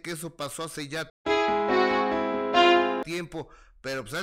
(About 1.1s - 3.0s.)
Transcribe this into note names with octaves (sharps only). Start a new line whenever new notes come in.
E4 G#4
G#3
C4 F#4
G#4
E4
G#3
C4 F4
G#4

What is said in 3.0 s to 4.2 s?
tiempo, pero pues hay